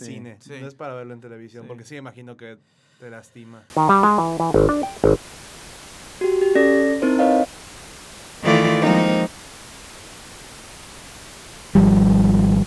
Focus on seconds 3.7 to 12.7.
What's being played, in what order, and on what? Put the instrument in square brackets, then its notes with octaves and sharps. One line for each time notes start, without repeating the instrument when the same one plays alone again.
[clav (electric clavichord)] D#3
G3
G#3
E3
E3
G#1
D4
G5
G#1
[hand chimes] F#4 G4
G4
C#4 A4 D5 A#6
C4 D#4 E4 A#4 C5
B4 C#5 D#5 F5
[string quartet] D#3 E3 A3 F4 D5
F3 G#3 A#3 C4 D#4
[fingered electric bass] G#1 F3 G3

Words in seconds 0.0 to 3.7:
cine, Sí. no es para verlo en televisión, Sí. porque sí imagino que te lastima.